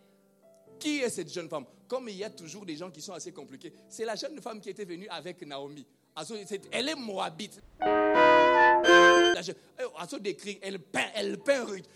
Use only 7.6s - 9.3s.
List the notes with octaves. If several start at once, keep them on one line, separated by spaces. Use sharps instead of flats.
D#4 G#4 F#5
F4 B4 D#5 F5
A5
F4 A4 C5 G6